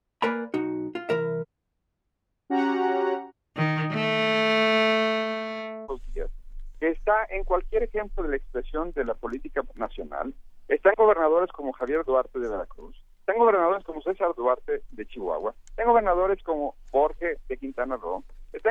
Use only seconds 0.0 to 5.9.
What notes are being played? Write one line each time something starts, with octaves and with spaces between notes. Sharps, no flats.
A#3 A#4 B4 D5 G#5 B5
B1 D#4 F#4
F4
C2 E3 A#4 E5
C#4 F#4 G4 F#5 A#5
D#3
A3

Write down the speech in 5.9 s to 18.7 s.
los días, que está en cualquier ejemplo de la expresión de la política nacional, está en gobernadores como Javier Duarte de Veracruz, está en gobernadores como César Duarte de Chihuahua, está en gobernadores como Jorge de Quintana Roo, está